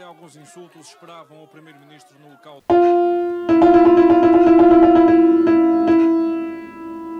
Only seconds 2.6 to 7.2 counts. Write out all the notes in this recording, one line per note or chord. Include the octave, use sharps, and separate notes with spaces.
F4
E4
F4
E4
F4
E4
F4
E4
F4
E4
F4
E4
F4
E4
E4
E4
E4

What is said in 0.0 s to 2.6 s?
alguns insultos esperavam o Primeiro-Ministro no local